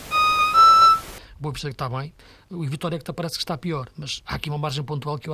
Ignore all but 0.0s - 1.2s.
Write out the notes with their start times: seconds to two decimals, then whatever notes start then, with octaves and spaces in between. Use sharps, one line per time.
0.12 D#6
0.55 E6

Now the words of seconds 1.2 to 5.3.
O Boa Vista que está bem. O Vitória que parece que está pior, mas há aqui uma margem pontual que eu